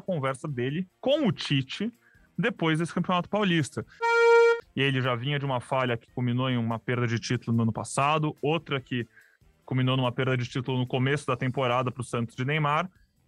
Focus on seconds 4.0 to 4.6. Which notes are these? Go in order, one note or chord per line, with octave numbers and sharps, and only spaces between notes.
A#4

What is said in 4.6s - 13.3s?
E ele já vinha de uma falha que culminou em uma perda de título no ano passado, outra que culminou numa perda de título no começo da temporada para o Santos de Neymar,